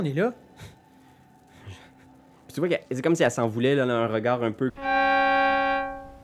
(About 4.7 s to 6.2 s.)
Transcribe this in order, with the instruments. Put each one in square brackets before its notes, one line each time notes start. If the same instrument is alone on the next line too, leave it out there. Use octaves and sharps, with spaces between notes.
[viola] C#4 G5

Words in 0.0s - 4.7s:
On est là? Puis tu vois que c'est comme si elle s'en voulait, là, un regard un peu